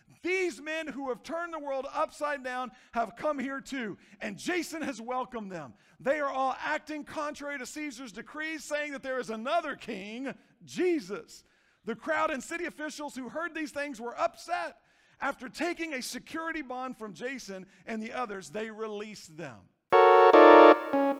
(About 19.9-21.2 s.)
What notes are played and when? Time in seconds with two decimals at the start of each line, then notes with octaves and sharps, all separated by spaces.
19.93 F#4 A4 A#4 C#5
20.33 D#4 F4 A4 A#4 C#5 D5
20.93 C#4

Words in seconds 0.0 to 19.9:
These men who have turned the world upside down have come here too, and Jason has welcomed them. They are all acting contrary to Caesar's decrees, saying that there is another king, Jesus. The crowd and city officials who heard these things were upset. After taking a security bond from Jason and the others, they released them.